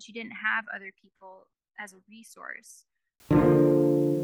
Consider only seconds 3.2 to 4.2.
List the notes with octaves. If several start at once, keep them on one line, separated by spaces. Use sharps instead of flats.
D3 F3 A#3